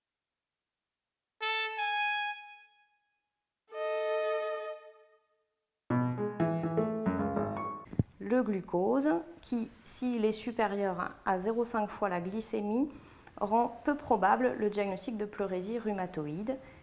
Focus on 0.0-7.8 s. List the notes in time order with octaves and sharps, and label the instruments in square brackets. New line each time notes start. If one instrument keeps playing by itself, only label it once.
[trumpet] A4
G#5
[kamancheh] A4 D#5
[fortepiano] B2
G#3
E3
E3
A3
F#2
C#2
G#1
C#6